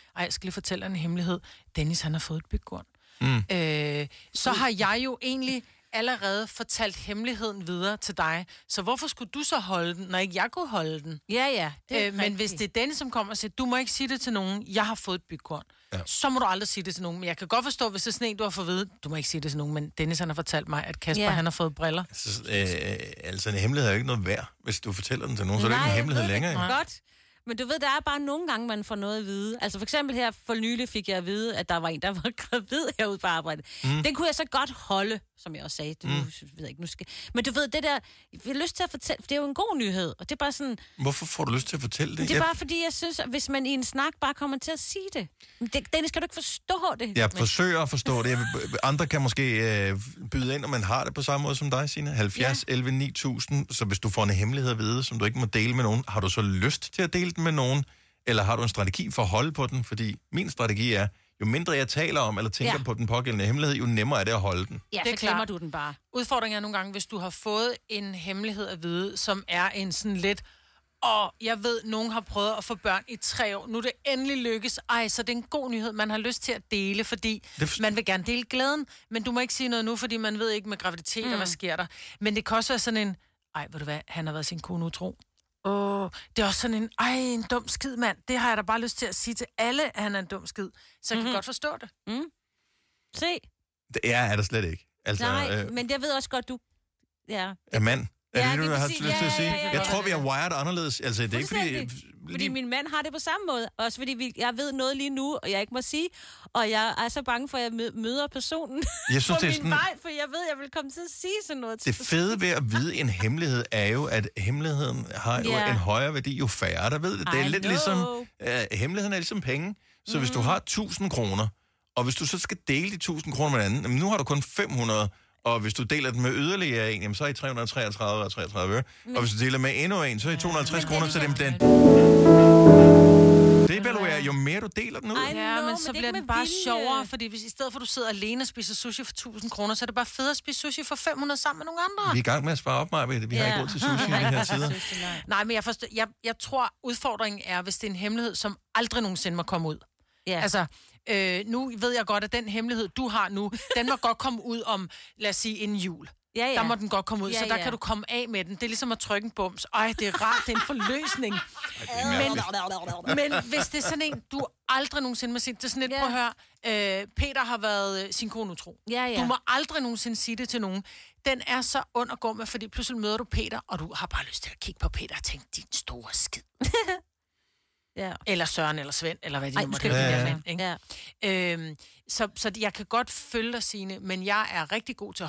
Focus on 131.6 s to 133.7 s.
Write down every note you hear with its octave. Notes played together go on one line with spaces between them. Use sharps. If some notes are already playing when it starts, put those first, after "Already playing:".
Already playing: E2 B2 A3 D4 F#4
E3 A3 C#4
E3 A3 E4
F#2 E3 G#3 D4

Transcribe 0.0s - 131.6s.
ej, jeg skal lige fortælle en hemmelighed. Dennis, han har fået et bygkorn. Mm. Øh, så har jeg jo egentlig allerede fortalt hemmeligheden videre til dig. Så hvorfor skulle du så holde den, når ikke jeg kunne holde den? Ja, ja. det Øh, men hvis det er Dennis, som kommer og siger, du må ikke sige det til nogen, jeg har fået et bygkorn, ja. så må du aldrig sige det til nogen. Men jeg kan godt forstå, hvis det er sådan en, du har fået at vide, du må ikke sige det til nogen, men Dennis han har fortalt mig, at Kasper Ja. han har fået briller. Så, øh, altså, en hemmelighed er jo ikke noget værd, hvis du fortæller den til nogen. Så er det ikke en hemmelighed ved længere. Det jo. godt. Men du ved, der er bare nogle gange, man får noget at vide. Altså for eksempel her for nylig fik jeg at vide, at der var en, der var gravid herude på arbejde. Mm. Den kunne jeg så godt holde, som jeg også sagde. Du, Mm. ved jeg ikke, nu skal... Men du ved, det der, jeg har lyst til at fortælle, det er jo en god nyhed. Og det er bare sådan, Hvorfor får du lyst til at fortælle det? det er Jeg- bare fordi, jeg synes, at hvis man i en snak bare kommer til at sige det. Men det Dennis, kan du ikke forstå det? Jeg Men- forsøger at forstå det. Andre kan måske øh, byde ind, og man har det på samme måde som dig, Signe. 70, ja. 11, 9000. Så hvis du får en hemmelighed at vide, som du ikke må dele med nogen, har du så lyst til at dele den med nogen? Eller har du en strategi for at holde på den? Fordi min strategi er, jo mindre jeg taler om eller tænker Ja. på den pågældende hemmelighed, jo nemmere er det at holde den. Ja, Det er så glemmer klart. du den bare. Udfordringen er nogle gange, hvis du har fået en hemmelighed at vide, som er en sådan lidt, og jeg ved, nogen har prøvet at få børn i tre år. Nu er det endelig lykkes. Ej, så det er en god nyhed, man har lyst til at dele, fordi man vil gerne dele glæden, men du må ikke sige noget nu, fordi man ved ikke med graviditet, mm. og hvad sker der. Men det kan også være sådan en, ej, ved du hvad, han har været sin kone utro. Åh, det er også sådan en, ej, en dum skid, mand. Det har jeg da bare lyst til at sige til alle, at han er en dum skid. Så jeg mm-hmm. kan godt forstå det. Mm. Se. Det er, er der slet ikke. Altså, Nej, øh, men jeg ved også godt, du... Ja. er mand. Ja, det du har præcis. lyst til at sige? ja, ja, ja, Jeg tror, vi er wired anderledes. Altså, det er ikke fordi... Fordi min mand har det på samme måde. Også fordi vi, jeg ved noget lige nu, og jeg ikke må sige. Og jeg er så bange for, at jeg mø- møder personen Jeg synes, på det er min sådan- vej, for jeg ved, at jeg vil komme til at sige sådan noget. til Det fede ved at vide en hemmelighed er jo, at hemmeligheden har jo Ja. en højere værdi, jo færre der ved det. Det er I lidt know. ligesom, uh, hemmeligheden er ligesom penge. Så mm. hvis du har 1000 kroner, og hvis du så skal dele de 1000 kroner med en anden, nu har du kun 500, og hvis du deler den med yderligere en, jamen så er I 333 og 33 øre. Og hvis du deler med endnu en, så er I 250 kroner, så den, den